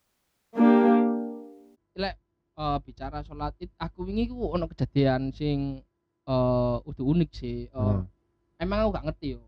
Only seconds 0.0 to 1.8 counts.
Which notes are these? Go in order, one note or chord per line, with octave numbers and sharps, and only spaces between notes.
A#3 D4 G4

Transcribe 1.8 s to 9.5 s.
lek eh, bicara salat id aku wingi ku ono kejadian sing eh udah unik sih. Eh, Hmm. Emang aku gak ngerti yo.